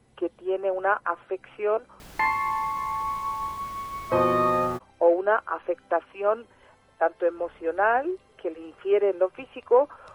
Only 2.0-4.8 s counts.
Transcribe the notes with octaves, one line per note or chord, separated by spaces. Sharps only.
A5 C6 C#6 C7
F2 B2 C5 D#5